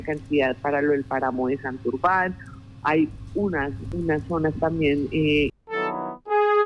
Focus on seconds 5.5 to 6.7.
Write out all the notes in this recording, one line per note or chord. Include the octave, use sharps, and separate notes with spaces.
G2 D#3 F#3 B3 E4 A4
G#4